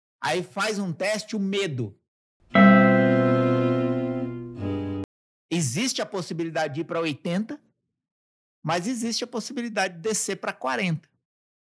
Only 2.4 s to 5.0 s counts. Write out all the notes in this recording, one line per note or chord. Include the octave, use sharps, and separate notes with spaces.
B2 G3 B3 C4 F4 E5
G2 G#3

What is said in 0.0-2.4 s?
Aí faz um teste, o medo.